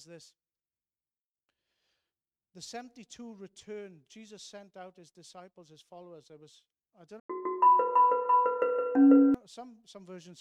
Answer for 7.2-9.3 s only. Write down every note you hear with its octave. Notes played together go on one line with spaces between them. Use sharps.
F#4
F#4
B5
B4
B5
B4
B5
B4
B4
B4
C#4
B4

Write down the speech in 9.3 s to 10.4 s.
know, some, some versions